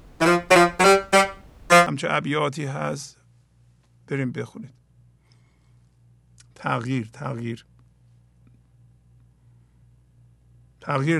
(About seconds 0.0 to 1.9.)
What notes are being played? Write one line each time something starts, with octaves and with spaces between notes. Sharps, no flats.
E3
F3
F#3
F3
F#3
G3
G3
F3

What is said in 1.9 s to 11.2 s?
همچون ابیاتی هست. بریم بخونید. تغییر تغییر. تغییر